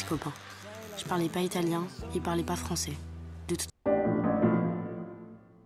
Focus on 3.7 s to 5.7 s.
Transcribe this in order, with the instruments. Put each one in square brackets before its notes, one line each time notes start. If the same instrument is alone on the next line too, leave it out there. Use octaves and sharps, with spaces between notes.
[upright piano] A1 D4 G4
A2 F3
A1
A2 F3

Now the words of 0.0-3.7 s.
copain. Je parlais pas italien, il parlait pas français. De toute